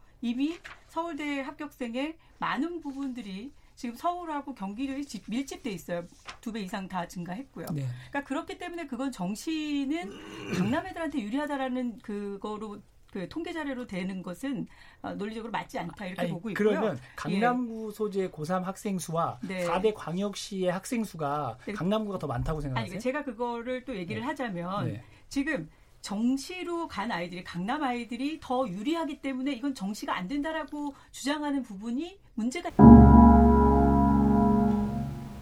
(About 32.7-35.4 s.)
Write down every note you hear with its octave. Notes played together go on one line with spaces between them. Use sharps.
C#2 A#2